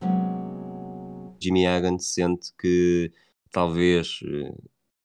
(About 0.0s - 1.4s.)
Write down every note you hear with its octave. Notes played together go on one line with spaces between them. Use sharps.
C3 F#3 G#3 A#3 B3 C#4